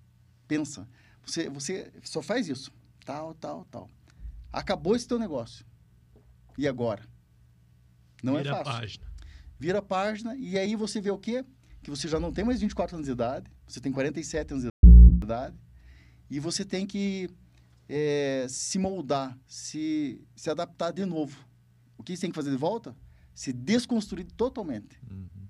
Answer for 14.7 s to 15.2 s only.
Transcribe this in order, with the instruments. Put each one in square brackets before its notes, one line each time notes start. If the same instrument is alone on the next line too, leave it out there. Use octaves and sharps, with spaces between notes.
[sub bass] A#1